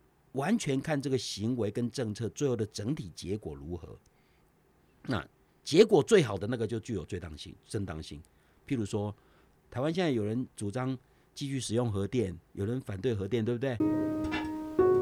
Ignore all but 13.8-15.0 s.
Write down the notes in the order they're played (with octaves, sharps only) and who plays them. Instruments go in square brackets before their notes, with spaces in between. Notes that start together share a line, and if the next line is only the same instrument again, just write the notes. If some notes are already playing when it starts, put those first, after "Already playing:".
Already playing: [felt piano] D#4
F#4